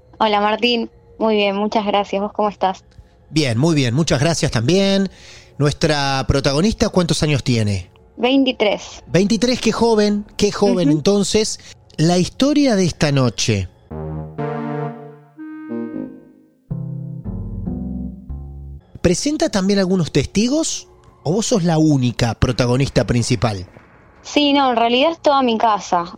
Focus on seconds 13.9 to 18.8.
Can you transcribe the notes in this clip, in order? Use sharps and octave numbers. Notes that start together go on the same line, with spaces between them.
D#2
D3 A#3
D#4
A#2
G#1
C3 E3
F1 F#2 A2
C2 F3 G3 B3
C#2